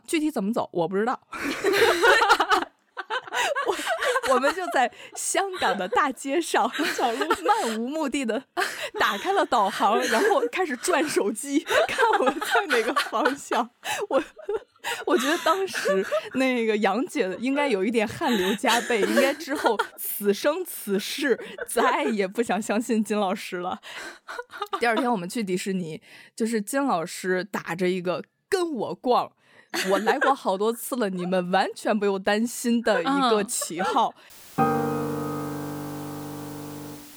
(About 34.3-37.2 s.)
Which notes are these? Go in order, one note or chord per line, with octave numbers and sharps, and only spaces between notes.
G1 A#3 G5 D#6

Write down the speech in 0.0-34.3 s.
具体怎么走我不知道。”我我们就在香港的大街上，小路漫无目的的打开了导航，然后开始转手机，看我在哪个方向。我我觉得当时那个杨姐应该有一点汗流浃背，应该之后此生此世再也不想相信金老师了。第二天我们去迪士尼，就是金老师打着一个跟我逛。我来过好多次了，你们完全不用担心的一个旗号，